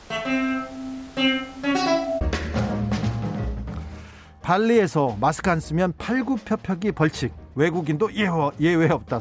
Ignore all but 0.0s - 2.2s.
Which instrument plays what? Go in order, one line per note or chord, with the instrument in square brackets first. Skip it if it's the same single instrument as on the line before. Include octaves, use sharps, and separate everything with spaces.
[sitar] A3
C4
C4
C#4
F#4
E4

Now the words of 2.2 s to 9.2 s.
발리에서 마스크 안 쓰면 팔굽혀펴기 벌칙 외국인도 예외, 없다.